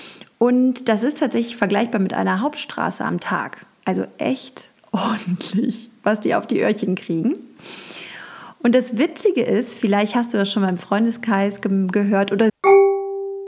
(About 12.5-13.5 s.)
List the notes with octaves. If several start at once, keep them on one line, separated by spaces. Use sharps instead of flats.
G4 G5 G#5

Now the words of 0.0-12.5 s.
Und das ist tatsächlich vergleichbar mit einer Hauptstraße am Tag. Also echt ordentlich, was die auf die Öhrchen kriegen. Und das Witzige ist, vielleicht hast du das schon mal im Freundeskreis ge gehört oder